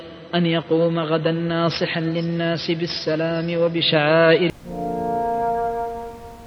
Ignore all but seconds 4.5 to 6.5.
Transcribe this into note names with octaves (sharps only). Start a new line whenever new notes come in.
F2 D3 F3 A#3